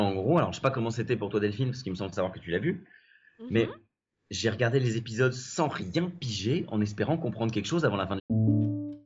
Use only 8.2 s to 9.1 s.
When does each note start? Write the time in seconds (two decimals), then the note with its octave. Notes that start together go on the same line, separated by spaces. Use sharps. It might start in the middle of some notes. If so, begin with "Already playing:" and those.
8.30 A2
8.47 D4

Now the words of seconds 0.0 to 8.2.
en gros, alors je sais pas comment c'était pour toi Delphine, parce qu'il me semble savoir que tu l'as vu, mais Mhm. J'ai regardé les épisodes sans rien piger, en espérant comprendre quelque chose avant la fin de